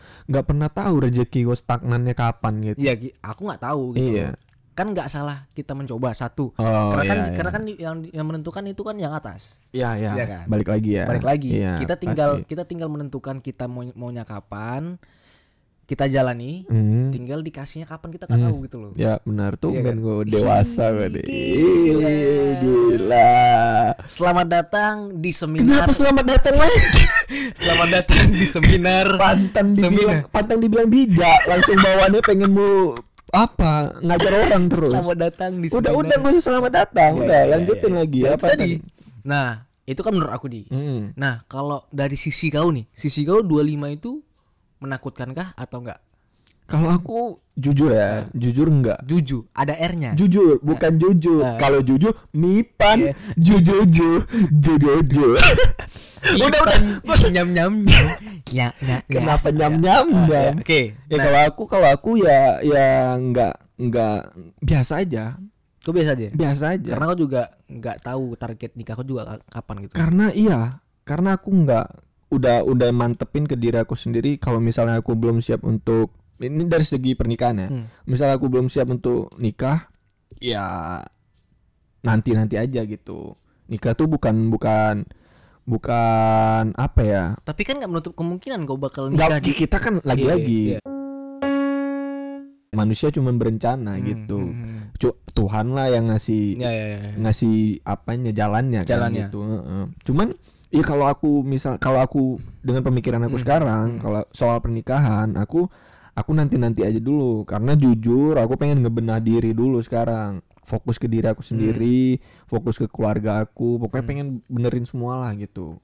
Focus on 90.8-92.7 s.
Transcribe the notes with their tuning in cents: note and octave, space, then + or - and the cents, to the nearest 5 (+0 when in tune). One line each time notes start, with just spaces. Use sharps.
C#4 -20
C#4 +5